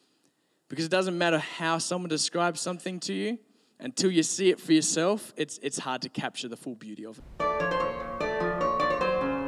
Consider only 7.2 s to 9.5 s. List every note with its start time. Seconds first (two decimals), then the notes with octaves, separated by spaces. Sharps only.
7.39 A3 D5
7.60 F3 C#5
7.71 C5
7.80 A#2 C#5
8.00 A#2
8.20 A3 D5
8.40 F3
8.61 A#2 C#5
8.80 A#2 D5
8.90 C#5
9.01 F#3 C5
9.21 C#3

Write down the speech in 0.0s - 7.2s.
Because it doesn't matter how someone describes something to you, until you see it for yourself, it's, it's hard to capture the full beauty of